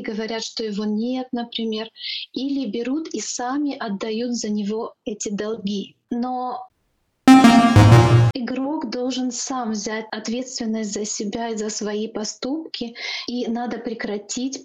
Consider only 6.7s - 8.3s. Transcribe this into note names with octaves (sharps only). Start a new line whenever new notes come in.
C4
A#3
G#2
A#2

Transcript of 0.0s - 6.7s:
говорят, что его нет, например, или берут и сами отдают за него эти долги. Но